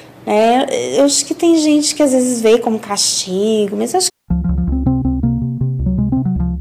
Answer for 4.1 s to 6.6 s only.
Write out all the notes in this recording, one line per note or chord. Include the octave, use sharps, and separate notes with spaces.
C#2 F3
C#2 F3
F3
C#2 C4
C3 C4
C#2 C4
C3 A#3
C3
C3
C#2
F#3
C3 G#3
C3 C4
F#3
C#2 F3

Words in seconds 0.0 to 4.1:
Né? Eu acho que tem gente que às vezes vê como castigo, mas eu acho